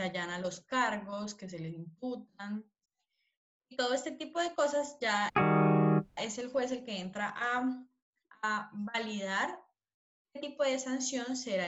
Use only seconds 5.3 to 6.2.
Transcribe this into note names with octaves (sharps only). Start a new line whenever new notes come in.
D#3 G3 F#4 G#4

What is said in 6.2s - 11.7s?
es el juez el que entra a, validar qué tipo de sanción será